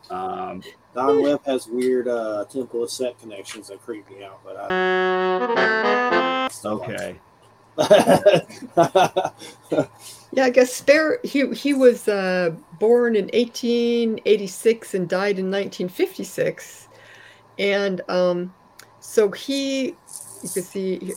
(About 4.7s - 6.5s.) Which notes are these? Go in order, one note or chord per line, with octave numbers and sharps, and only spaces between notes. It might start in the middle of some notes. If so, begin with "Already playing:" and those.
Already playing: F#3
B3
A#3
C3 F#3 A3
G#3 B3
F3 A3 C4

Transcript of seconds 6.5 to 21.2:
still like okay. Yeah, I guess Spare. He he was uh, born in 1886 and died in 1956, and um, so he, you can see.